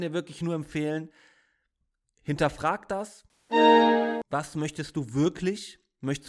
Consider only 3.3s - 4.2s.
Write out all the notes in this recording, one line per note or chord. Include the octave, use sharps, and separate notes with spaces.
A#3 D#4 G#4 A#5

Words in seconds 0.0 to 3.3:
dir wirklich nur empfehlen, hinterfrag das.